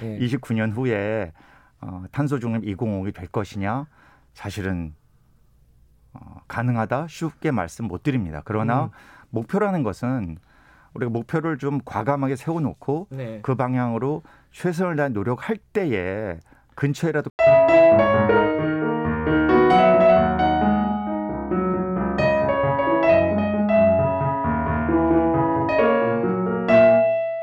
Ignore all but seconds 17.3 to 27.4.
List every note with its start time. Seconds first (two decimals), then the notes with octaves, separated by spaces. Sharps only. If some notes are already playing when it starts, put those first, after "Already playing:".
17.39 E5
17.46 C#3
17.68 E3 E5
17.91 G#2
17.99 C#5
18.14 G#2
18.29 A#4
18.36 D#4
18.59 D#3
18.82 A#3
19.05 D#2
19.26 D#3
19.49 B3 F#4
19.70 F#3 F#5
19.78 E5
19.94 F#3
20.00 E5
20.09 F#5
20.16 D#2
20.39 D#4 F#5
20.61 G#3
20.84 G#3
21.07 D#4
21.29 C#2
21.51 F#3
21.74 F#3
21.96 C#2
22.18 C#3 D#5
22.41 C#3
22.49 C#5
22.63 C#3
22.79 C#5
22.87 E3
23.03 E5
23.09 F#2 D#5
23.31 G#3
23.38 D#5
23.54 G#3
23.69 E5
23.76 F#2
23.99 C#3
24.21 C#3
24.44 D#2
24.66 D#2
24.88 E3
25.11 E3
25.34 C#3
25.56 C#3
25.69 D#5
25.78 A#3 C#5
26.01 A#2
26.23 F#3
26.46 A#3
26.68 A#2 E5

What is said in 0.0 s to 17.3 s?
예. 29년 후에 어, 탄소 중립 2050이 될 것이냐 사실은 어, 가능하다 쉽게 말씀 못 드립니다. 그러나 음. 목표라는 것은 우리가 목표를 좀 과감하게 세워놓고 네. 그 방향으로 최선을 다해 노력할 때에 근처에라도